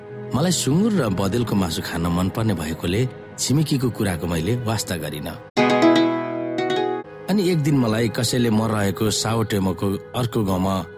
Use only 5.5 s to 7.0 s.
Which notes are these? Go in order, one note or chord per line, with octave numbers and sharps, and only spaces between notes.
B2 G#3 B3 G#4
G#4
E4
E4
F#4
F#4
G#4